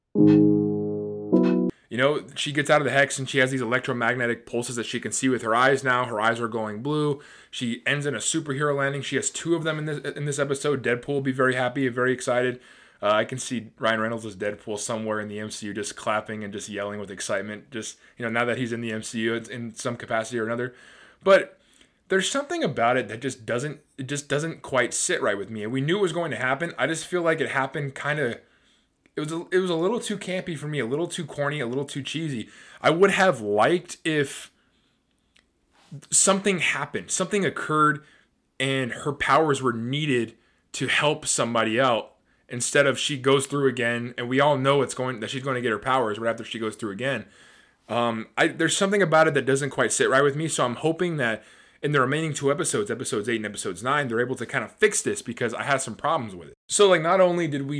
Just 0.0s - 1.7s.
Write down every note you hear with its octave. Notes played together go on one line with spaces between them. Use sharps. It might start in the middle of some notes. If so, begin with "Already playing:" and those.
G#2 D#3 G#3
F#3 B3 E4 B4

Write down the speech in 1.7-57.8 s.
You know, she gets out of the hex and she has these electromagnetic pulses that she can see with her eyes now. Her eyes are going blue. She ends in a superhero landing. She has two of them in this in this episode. Deadpool will be very happy very excited. Uh, I can see Ryan Reynolds as Deadpool somewhere in the MCU, just clapping and just yelling with excitement. Just you know, now that he's in the MCU in some capacity or another. But there's something about it that just doesn't it just doesn't quite sit right with me. And we knew it was going to happen. I just feel like it happened kind of. It was a, it was a little too campy for me, a little too corny, a little too cheesy. I would have liked if something happened, something occurred, and her powers were needed to help somebody out instead of she goes through again and we all know it's going that she's going to get her powers right after she goes through again um, I, there's something about it that doesn't quite sit right with me so i'm hoping that in the remaining two episodes episodes 8 and episodes 9 they're able to kind of fix this because i had some problems with it so like not only did we